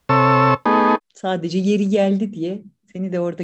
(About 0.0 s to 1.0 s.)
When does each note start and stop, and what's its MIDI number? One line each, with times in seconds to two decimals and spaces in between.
0.09 0.54 48
0.09 0.54 69
0.09 0.54 73
0.09 0.54 88
0.66 0.95 57
0.66 0.95 59
0.66 0.95 63
0.66 0.95 68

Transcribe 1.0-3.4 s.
Sadece yeri geldi diye seni de orada